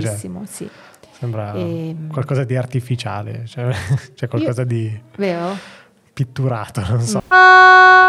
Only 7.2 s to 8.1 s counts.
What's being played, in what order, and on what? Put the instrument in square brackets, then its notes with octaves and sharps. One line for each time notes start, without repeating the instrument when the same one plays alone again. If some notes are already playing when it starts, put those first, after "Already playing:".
[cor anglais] F#4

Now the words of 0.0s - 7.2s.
Era cioè, sì. Sembra e... Ehm, qualcosa di artificiale, cioè, c'è qualcosa Io... di... Vero? pitturato, non so.